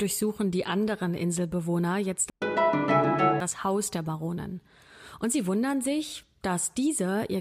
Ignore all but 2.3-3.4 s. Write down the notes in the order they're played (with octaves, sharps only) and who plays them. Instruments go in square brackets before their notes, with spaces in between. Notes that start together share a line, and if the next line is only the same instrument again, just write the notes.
[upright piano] G#3 [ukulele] B4
[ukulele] E5 B5
[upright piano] D3 [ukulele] D4
[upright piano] C#3 [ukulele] A4 E5 G#5
[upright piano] D3 [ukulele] E4
[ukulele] A4 C#5 F#5